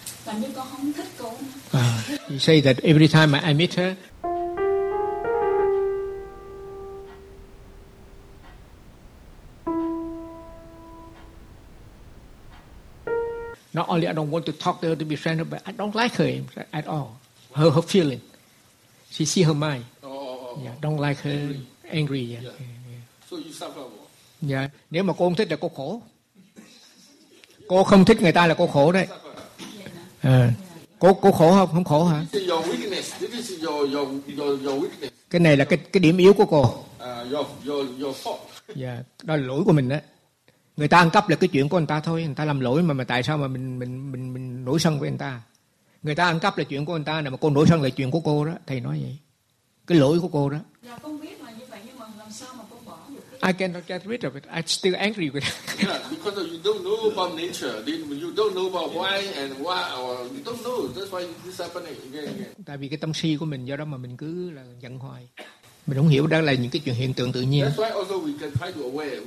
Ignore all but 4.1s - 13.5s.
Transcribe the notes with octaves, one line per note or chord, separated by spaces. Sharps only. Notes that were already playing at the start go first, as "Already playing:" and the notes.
F4
G4
G#4
A#4
G#4
G4
G#4
G4
E4
A#4